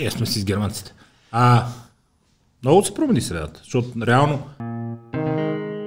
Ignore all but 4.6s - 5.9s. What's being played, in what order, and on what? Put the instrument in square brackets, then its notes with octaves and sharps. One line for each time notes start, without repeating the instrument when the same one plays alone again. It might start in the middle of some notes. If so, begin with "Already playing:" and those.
Already playing: [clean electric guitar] A#2
[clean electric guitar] C3 [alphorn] D#3
[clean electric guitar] C3
G#3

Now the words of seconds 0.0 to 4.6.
Ние сме си с германците. А, много се промени средата, защото реално...